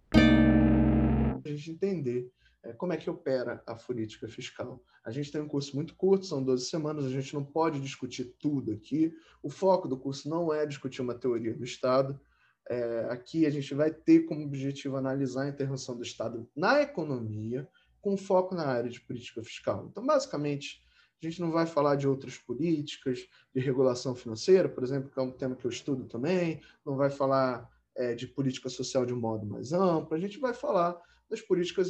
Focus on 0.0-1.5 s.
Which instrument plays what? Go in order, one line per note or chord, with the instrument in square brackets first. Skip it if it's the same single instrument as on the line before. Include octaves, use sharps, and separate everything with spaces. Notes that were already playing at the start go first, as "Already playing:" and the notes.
[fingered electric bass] C2 A3 A#3 [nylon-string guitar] D#4 D5